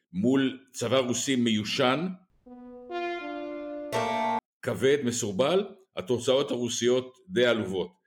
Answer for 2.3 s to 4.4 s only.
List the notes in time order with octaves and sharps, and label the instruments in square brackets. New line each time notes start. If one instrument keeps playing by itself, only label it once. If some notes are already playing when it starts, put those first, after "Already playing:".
[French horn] B3
F4
D4
[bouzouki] A3 A#3 G5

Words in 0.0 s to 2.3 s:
מול צבא רוסי מיושן,